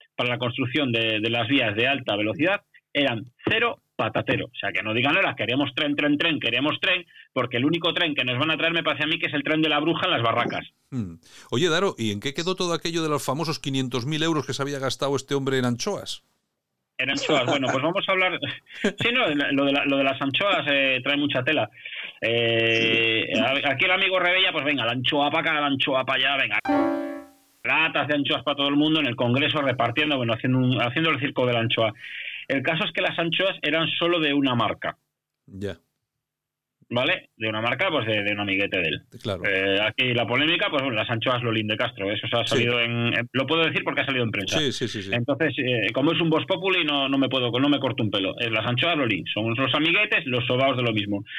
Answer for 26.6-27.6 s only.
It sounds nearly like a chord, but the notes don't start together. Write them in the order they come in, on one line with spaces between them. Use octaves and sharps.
G5 D4 C#4 C#5 E4